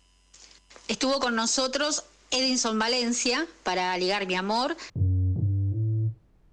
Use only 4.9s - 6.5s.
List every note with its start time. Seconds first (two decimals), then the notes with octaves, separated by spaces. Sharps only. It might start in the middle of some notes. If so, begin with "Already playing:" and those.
4.96 E2
4.99 F#2
5.36 G2
5.72 A2